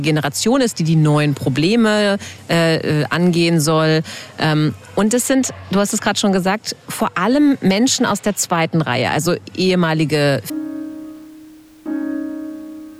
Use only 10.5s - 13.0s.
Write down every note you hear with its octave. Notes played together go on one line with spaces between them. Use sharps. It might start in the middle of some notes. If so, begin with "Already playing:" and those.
Already playing: C#4 D#4
C#4 D#4